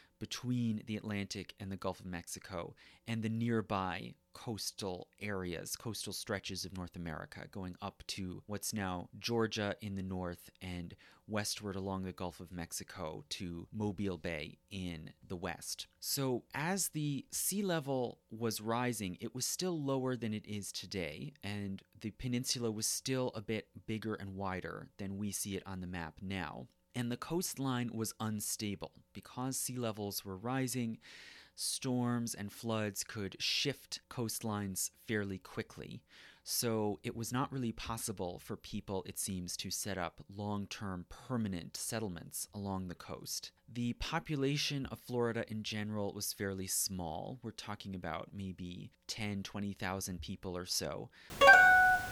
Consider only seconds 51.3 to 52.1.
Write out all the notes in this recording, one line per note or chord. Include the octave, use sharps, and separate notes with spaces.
C#5
G5
F#5